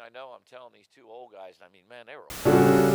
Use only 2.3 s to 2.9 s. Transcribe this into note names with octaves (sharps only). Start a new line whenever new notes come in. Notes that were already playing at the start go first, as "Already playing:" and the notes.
C#3 G3 D4 F#4 A4